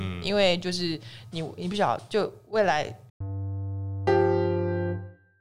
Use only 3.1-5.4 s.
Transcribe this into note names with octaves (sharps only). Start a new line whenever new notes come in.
G2
F3 G4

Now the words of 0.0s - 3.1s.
嗯，因为就是你你不晓就未来